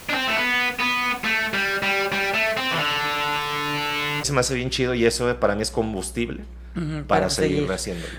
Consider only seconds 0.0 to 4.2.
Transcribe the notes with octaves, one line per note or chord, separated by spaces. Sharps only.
D4
C4
A3
B3
B3
A3
G3
G3
G3
A3
C4
E3
D3